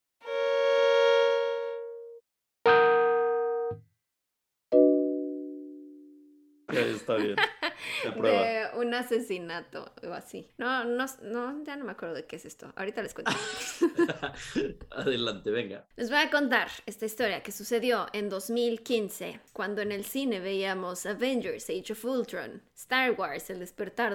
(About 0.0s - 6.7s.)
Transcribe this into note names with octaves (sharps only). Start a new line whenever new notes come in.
A#4 C#5
A#4 F#5 D#6 G6
D4 F#4 B4 D#5